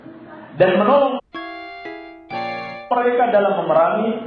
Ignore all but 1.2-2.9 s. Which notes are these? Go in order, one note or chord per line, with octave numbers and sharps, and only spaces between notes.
E4 G4 F5 C#6 G#6
E4 G#4 B6
A#2 C#3 F3 C#5 D5 G5 A5 C7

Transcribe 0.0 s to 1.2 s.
dan menolong